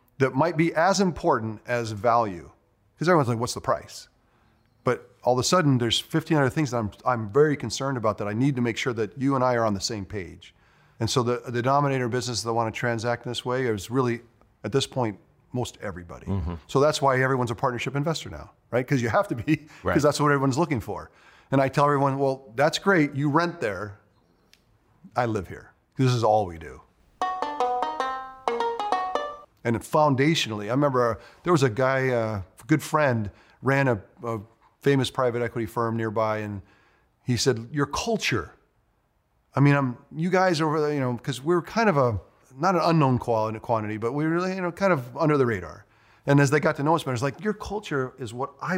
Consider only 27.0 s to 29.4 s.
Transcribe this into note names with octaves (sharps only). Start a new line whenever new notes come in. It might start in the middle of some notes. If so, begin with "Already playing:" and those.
F#4
D4
B3
D#4
C4
A#3
A#4
G#4
F#4
D5